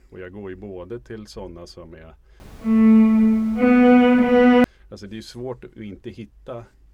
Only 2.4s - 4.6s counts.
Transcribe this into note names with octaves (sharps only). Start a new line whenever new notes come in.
A3
B3
B3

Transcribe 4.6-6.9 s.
Alltså det är svårt att inte hitta